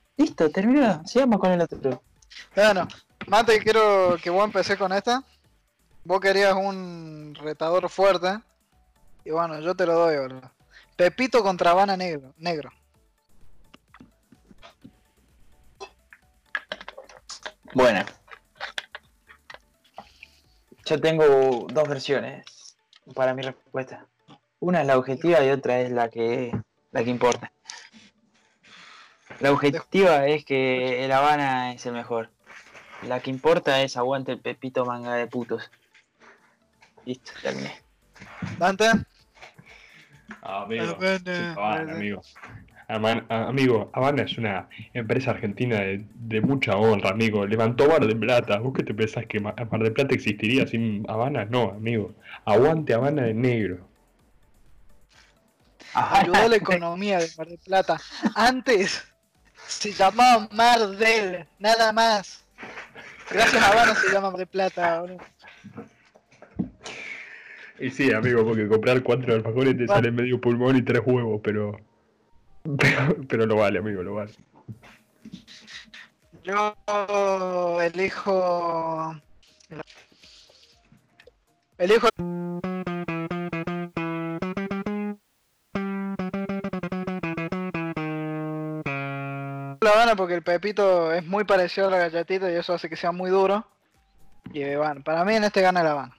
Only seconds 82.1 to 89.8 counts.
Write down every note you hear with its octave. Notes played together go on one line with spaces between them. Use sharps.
F3
F#3
F3
E3
F3
E3
F3
E3
F#3
G3
G3
G#3
G3
F#3
G3
G3
G3
F#3
F3
F#3
F#3
E3
E3
F#3
E3
D#3
C#3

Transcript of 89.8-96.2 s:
la Habana porque el Pepito es muy parecido a la galletita y eso hace que sea muy duro. Y bueno, para mí en este gana la Habana.